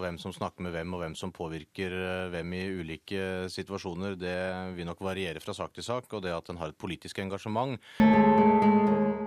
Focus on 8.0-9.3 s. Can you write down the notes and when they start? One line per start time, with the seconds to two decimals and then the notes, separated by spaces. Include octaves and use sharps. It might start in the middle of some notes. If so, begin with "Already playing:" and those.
Already playing: D#2 A3 A4
8.13 G#3
8.38 G#3
8.62 G#3
8.87 D#2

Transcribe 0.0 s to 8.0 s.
Og hvem som snakker med hvem og hvem som påvirker eh, hvem i ulike situasjoner, det vil nok variere fra sak til sak. Og det at en har et politisk engasjement,